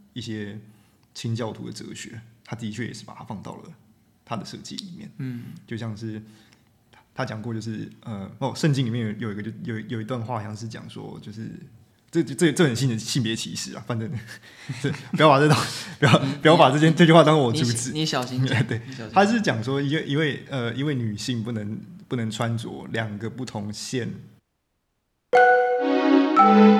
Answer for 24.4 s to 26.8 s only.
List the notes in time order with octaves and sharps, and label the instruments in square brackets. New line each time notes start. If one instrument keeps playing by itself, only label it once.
[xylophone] B4 F#5 F#6
[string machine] C#4 D#4 F#4
[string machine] G#3 A4 B4 [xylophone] G5 E6